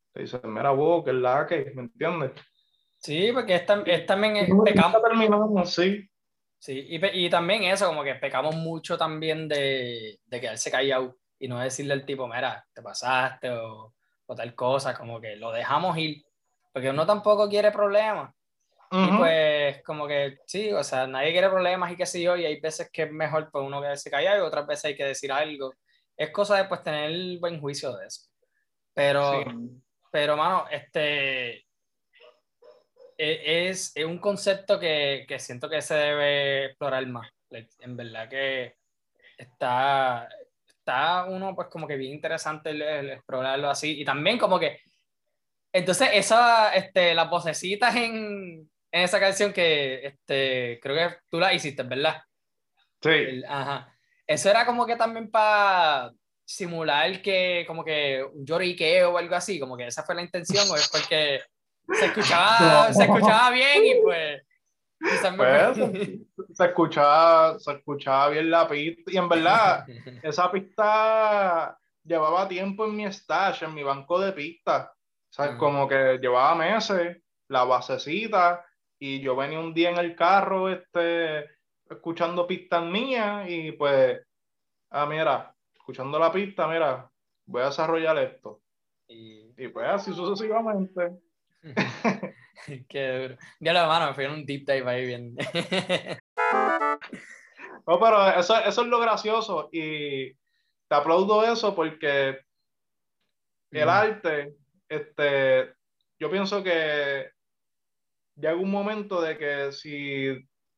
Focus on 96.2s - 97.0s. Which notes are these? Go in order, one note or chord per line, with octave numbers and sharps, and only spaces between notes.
A4 B4 F5 G#5
A3 C4 G4 G#4
E4 D5 F#5
D4 A4 E5